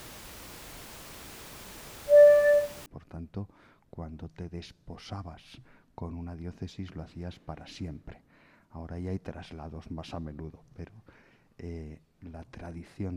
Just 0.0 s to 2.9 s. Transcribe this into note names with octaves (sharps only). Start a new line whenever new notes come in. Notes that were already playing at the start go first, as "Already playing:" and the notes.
D5